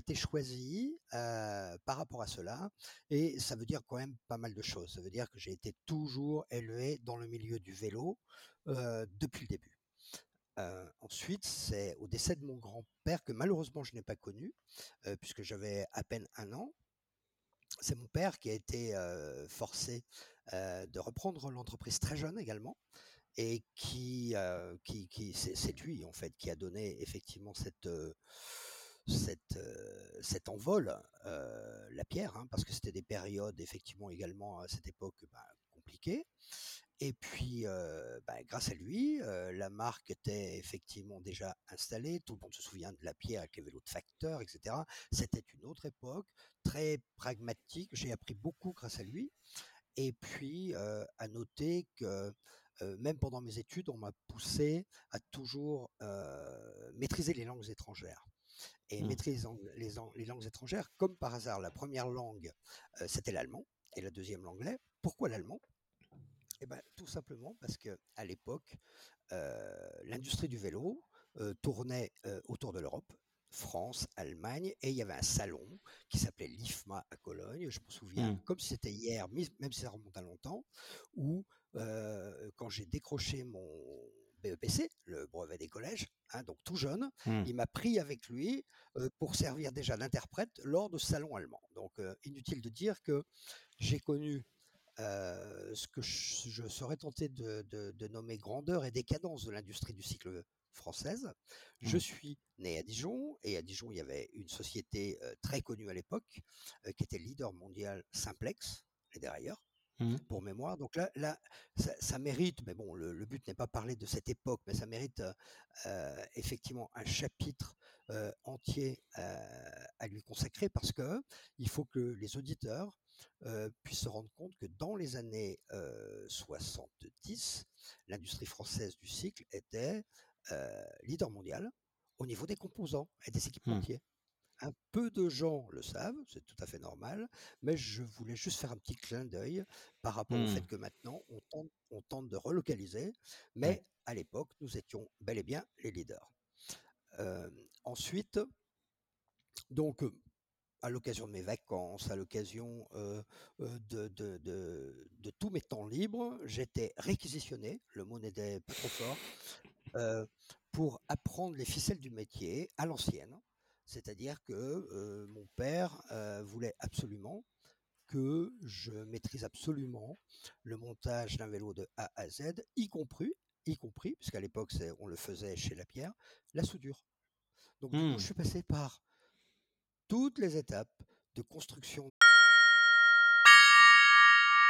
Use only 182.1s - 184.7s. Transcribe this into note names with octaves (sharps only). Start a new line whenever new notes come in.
F6 A#6
D6 G#6 A#6 C#7 F7 G7